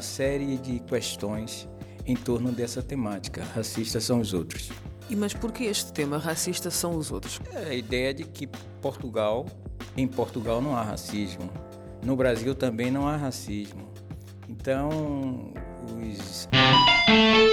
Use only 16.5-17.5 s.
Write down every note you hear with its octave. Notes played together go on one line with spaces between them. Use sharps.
C3
B5
F5
A3
A4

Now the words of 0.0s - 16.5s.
série de questões em torno dessa temática. Racistas são os outros. E mas por que este tema racista são os outros? É a ideia de que Portugal, em Portugal não há racismo. No Brasil também não há racismo. Então, os